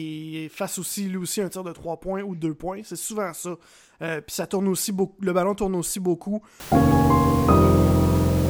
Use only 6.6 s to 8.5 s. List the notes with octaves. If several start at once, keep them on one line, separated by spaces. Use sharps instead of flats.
F1 D#2 D#3 A#3 C#4 F5
G#5
C6
F1 F2 C3 D#3 G3 D#6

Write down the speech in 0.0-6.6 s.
fasse aussi lui aussi un tir de trois points ou deux points. C'est souvent ça. Puis ça tourne aussi beaucoup. Le ballon tourne aussi beaucoup